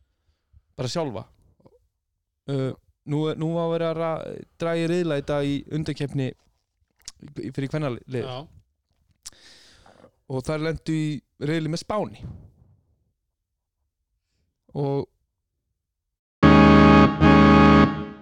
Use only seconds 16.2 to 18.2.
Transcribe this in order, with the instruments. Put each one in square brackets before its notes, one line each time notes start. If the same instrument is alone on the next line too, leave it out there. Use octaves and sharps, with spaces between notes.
[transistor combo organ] D#2 D#3 G#3 C#4
D#2 D#3 G#3 C#4